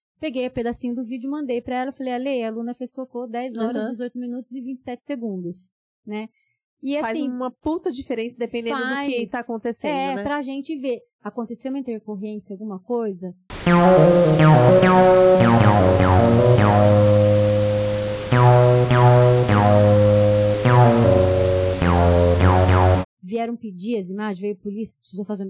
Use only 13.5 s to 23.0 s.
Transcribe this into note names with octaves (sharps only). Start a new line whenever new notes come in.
F3
F#3
D#3
F3
D#3
D#3
B2
F#3
F#3
A#2
G#2
F#2
F#2
A#2
B2
G#2
B2
B2
G#2
B2
A#2
F#2
F2
F#2
F#2